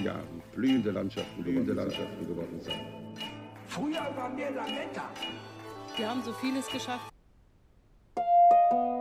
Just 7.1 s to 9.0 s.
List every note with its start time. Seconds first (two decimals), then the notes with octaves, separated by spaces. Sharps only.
8.17 F5
8.51 D#5
8.71 B3